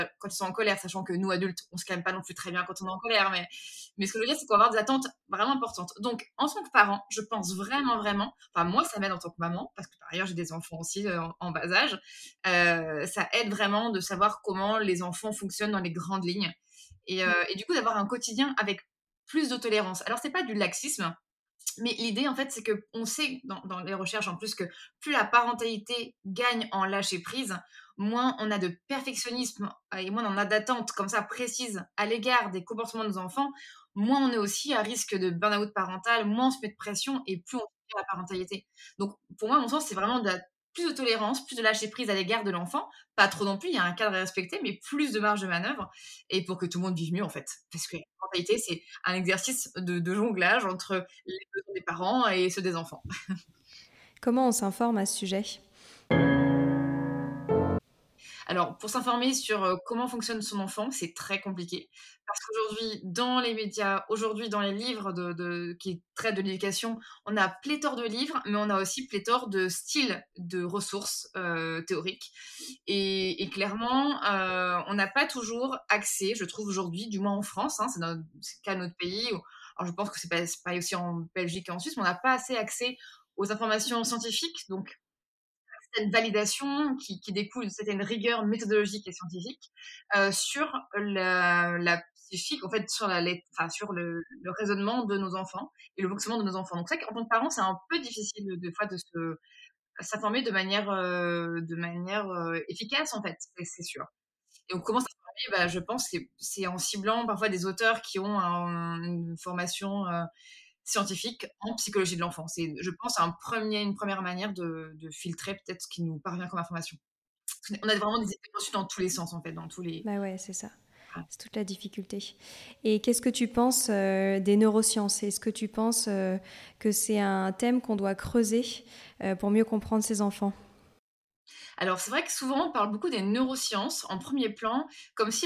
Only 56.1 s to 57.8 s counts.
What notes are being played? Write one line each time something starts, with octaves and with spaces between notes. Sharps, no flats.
E2 C#3 C#5 G#6 C7 G7
F#1 A4